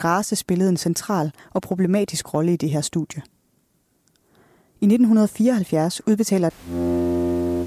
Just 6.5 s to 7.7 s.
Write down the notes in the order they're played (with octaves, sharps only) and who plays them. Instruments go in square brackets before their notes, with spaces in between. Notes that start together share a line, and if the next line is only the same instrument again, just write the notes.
[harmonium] F2